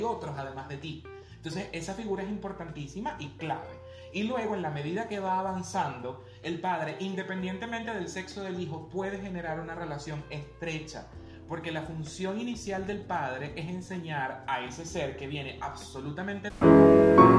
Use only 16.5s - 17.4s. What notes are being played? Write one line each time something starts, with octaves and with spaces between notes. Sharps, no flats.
F#2 E3 G#3
A#2 F#3 C#6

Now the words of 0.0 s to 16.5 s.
otros además de ti. Entonces, esa figura es importantísima y clave. Y luego, en la medida que va avanzando, el padre, independientemente del sexo del hijo, puede generar una relación estrecha. Porque la función inicial del padre es enseñar a ese ser que viene absolutamente